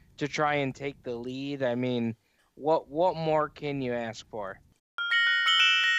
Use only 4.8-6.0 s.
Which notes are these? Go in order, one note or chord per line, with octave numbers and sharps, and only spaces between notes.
F6
F6 A#6 C#7 F#7
F#6
E6 C#7 F#7 G7
F#6 D7 E7
A#6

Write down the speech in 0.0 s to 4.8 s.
to try and take the lead, I mean, what what more can you ask for?